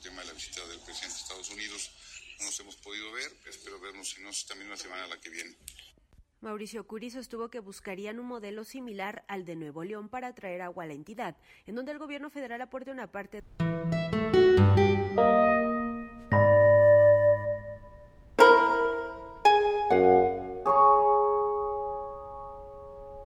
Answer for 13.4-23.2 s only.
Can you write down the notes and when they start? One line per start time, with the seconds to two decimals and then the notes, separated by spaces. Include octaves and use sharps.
13.60 E3
13.92 E5
14.13 A3
14.34 F#4
14.57 G2
14.77 G4
15.18 A#3 D#5
16.32 G#2 D5 B5 A#6
18.39 E4 A#4 C5 B5
19.45 G#4 G#5
19.90 F#2 F5 F#5
20.66 G#4 C#5 A#5 C#6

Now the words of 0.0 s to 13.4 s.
el tema de la visita del presidente de Estados Unidos no nos hemos podido ver, espero vernos si no esta misma semana la que viene. Mauricio Curi sostuvo que buscarían un modelo similar al de Nuevo León para traer agua a la entidad, en donde el gobierno federal aporte una parte